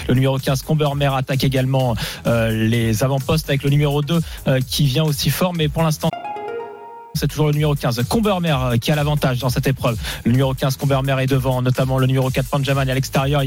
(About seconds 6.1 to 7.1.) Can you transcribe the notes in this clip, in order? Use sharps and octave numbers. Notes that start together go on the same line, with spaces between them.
F5
G#5
G#4
A#4
A#5